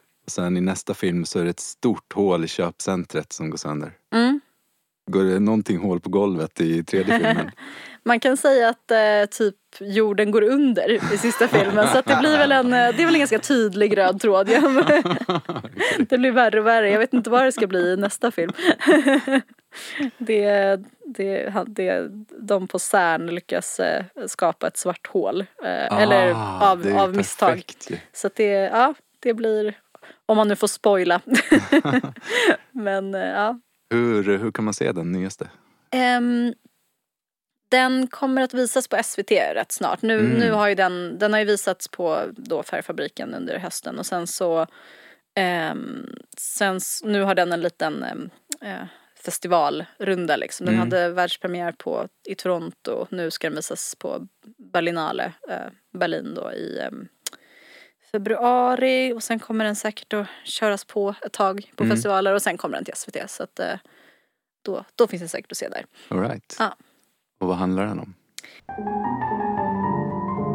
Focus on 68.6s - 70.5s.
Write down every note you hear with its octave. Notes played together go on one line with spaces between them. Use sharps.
G5
G#3
G#5
B2 A#5
A5
G#3
G#5
G2 A5
B5
D3 F3 G#3 A#5
G2 B5
C6
D3 F3 G#3